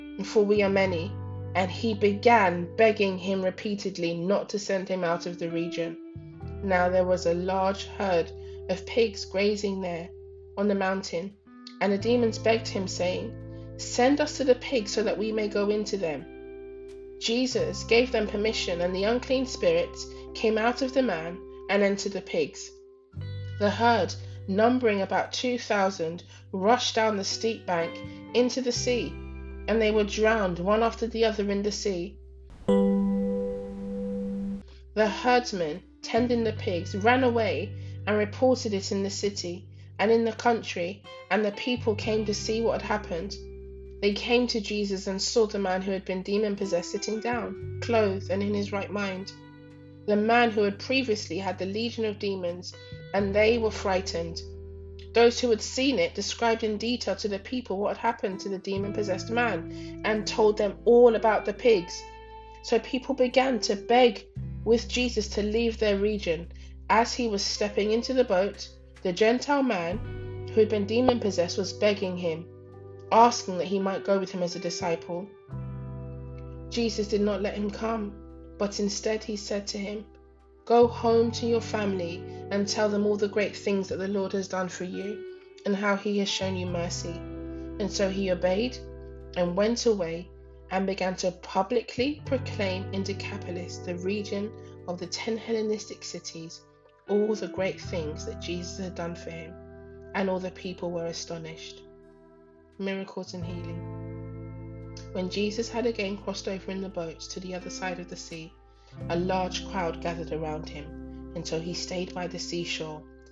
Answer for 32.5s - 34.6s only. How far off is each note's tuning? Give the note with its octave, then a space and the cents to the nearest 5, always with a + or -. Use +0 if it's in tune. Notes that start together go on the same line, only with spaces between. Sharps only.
G3 +15 B4 +0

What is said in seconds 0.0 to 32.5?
for we are many and he began begging him repeatedly not to send him out of the region. Now there was a large herd of pigs grazing there on the mountain. And the demons begged him, saying, Send us to the pigs so that we may go into them. Jesus gave them permission, and the unclean spirits came out of the man and entered the pigs. The herd, numbering about two thousand, rushed down the steep bank into the sea, and they were drowned one after the other in the sea.